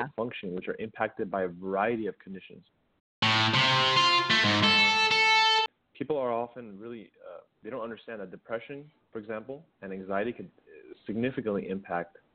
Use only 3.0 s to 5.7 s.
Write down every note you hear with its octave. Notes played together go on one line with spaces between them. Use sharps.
A2
C3
F4
A3
G#2
A4
A4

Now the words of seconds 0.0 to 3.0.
of function, which are impacted by a variety of conditions.